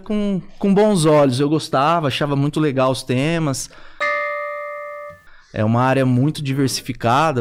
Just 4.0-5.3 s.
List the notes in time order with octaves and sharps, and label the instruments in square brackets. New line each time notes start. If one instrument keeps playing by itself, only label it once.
[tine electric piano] D5 D6 D#6 A6 A#6 C7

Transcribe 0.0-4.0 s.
com, com bons olhos. Eu gostava, achava muito legal os temas.